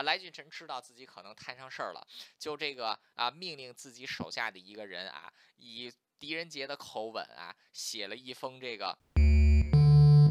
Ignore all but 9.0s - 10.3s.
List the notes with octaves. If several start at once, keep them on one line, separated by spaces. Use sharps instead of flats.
D2
D3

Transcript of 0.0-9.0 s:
来俊臣知道自己可能摊上事儿了，就这个啊，命令自己手下的一个人啊，以狄仁杰的口吻啊，写了一封这个